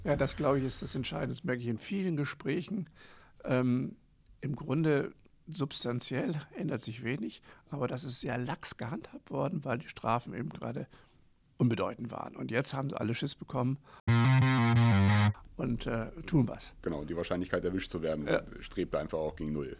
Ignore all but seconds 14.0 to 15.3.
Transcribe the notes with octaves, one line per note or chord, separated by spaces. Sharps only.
A#2
C3
C3
A#2
A#2
G2
G#2